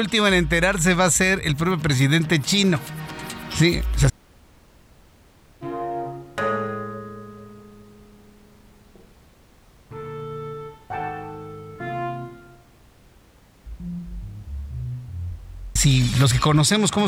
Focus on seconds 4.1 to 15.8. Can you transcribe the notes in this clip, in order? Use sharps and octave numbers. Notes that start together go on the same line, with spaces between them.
C#3 F4 A#4
A2 G#3
A#2 D3 A4
G#2 D#3 A4 F#5 G5 A5
C3 A#3 F4
A1
F3
G1
G#2
C#2
B2
F2
F1